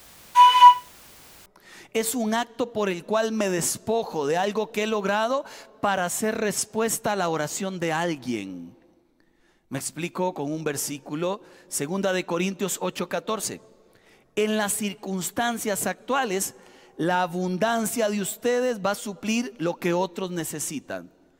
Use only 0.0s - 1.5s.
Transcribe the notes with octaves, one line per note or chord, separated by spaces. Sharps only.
B5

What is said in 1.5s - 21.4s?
Es un acto por el cual me despojo de algo que he logrado para hacer respuesta a la oración de alguien. Me explico con un versículo, segunda de Corintios 8:14. En las circunstancias actuales, la abundancia de ustedes va a suplir lo que otros necesitan.